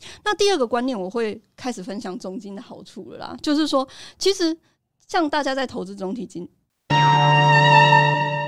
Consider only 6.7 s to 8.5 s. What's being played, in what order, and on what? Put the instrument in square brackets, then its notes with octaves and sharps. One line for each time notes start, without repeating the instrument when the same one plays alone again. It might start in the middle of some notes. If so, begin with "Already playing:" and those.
[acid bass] D3 [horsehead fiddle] A#5